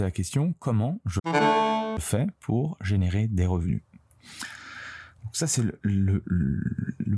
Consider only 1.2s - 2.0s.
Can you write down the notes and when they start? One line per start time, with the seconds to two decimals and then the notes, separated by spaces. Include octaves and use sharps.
1.26 E3
1.33 D3
1.40 A3